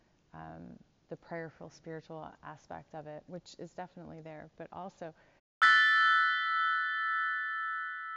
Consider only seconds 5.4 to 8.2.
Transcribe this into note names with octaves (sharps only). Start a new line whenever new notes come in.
E6 F#6 A6 B6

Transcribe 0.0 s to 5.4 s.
um, the prayerful spiritual aspect of it, which is definitely there, but also